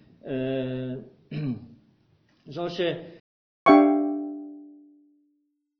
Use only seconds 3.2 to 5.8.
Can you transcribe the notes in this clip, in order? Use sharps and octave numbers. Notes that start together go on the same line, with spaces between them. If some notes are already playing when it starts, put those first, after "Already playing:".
D4 G4 E5 F5 G5 C#6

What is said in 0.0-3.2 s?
äh, solche